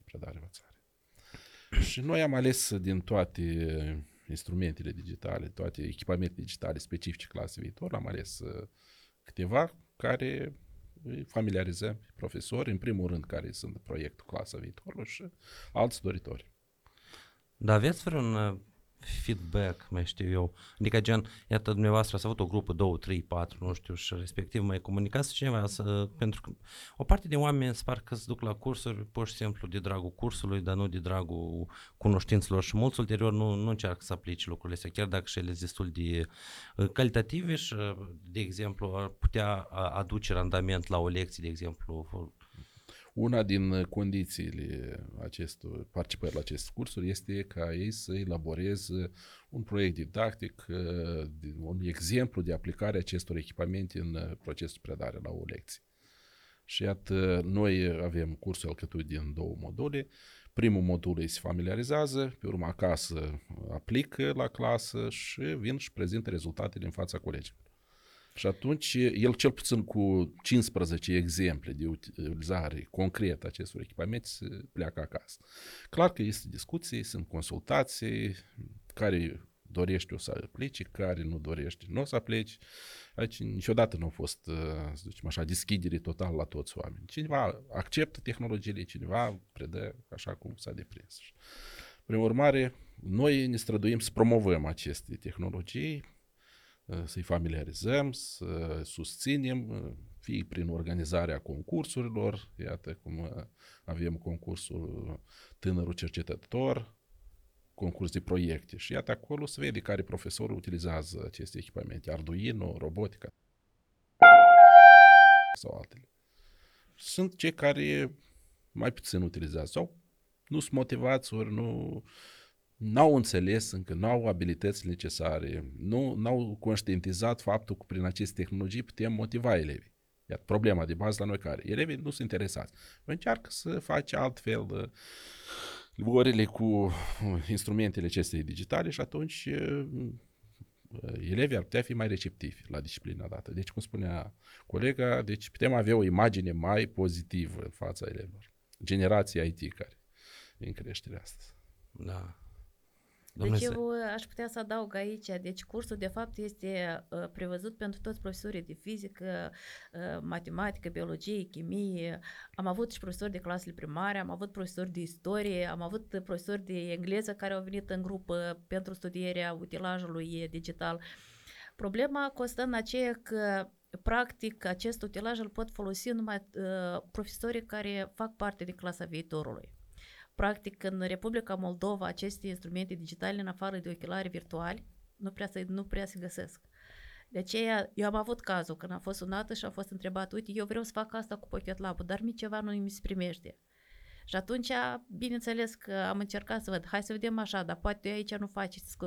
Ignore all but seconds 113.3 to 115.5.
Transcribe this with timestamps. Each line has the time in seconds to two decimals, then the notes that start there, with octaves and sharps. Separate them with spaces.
114.22 F5
114.57 G5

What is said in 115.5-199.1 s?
sau altele. Sunt cei care mai puțin utilizează sau nu sunt motivați ori nu n-au înțeles încă, nu au abilitățile necesare, nu n-au conștientizat faptul că prin aceste tehnologii putem motiva elevii. Iată, problema de bază la noi care? Elevii nu sunt interesați. Încearcă să face altfel uh, orele cu uh, instrumentele acestei digitale și atunci uh, elevii ar putea fi mai receptivi la disciplina dată. Deci, cum spunea colega, deci putem avea o imagine mai pozitivă în fața elevilor. Generația IT care e în creștere astăzi. Da. Deci eu uh, aș putea să adaug aici, deci cursul de fapt este uh, prevăzut pentru toți profesorii de fizică, uh, matematică, biologie, chimie. Am avut și profesori de clasele primare, am avut profesori de istorie, am avut profesori de engleză care au venit în grup pentru studierea utilajului digital. Problema constă în aceea că practic acest utilaj îl pot folosi numai uh, profesorii care fac parte din clasa viitorului. Practic, în Republica Moldova, aceste instrumente digitale, în afară de ochelari virtuali, nu prea, se, nu prea se găsesc. De aceea, eu am avut cazul când am fost sunată și am fost întrebat, uite, eu vreau să fac asta cu Pocket Lab, dar mi ceva nu mi se primește. Și atunci, bineînțeles că am încercat să văd, hai să vedem așa, dar poate aici nu faceți,